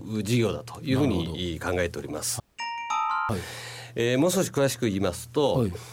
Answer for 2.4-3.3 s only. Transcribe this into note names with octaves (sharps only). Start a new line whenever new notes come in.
A#5 A#6 D7 F7
D7
G#5 A5 B5 D#6 E6 D7
C6 F6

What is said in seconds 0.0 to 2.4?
う事業だというふうに考えております。